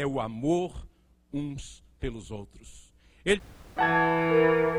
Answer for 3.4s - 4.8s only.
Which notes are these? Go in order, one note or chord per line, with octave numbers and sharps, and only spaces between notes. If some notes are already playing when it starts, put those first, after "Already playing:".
E3 F#5 A5 G#6
A#4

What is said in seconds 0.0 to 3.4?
o amor uns pelos outros. Ele